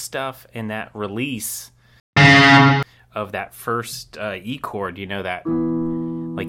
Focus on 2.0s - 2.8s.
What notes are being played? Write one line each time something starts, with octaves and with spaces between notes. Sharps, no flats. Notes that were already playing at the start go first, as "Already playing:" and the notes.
C#3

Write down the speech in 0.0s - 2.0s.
stuff, and that release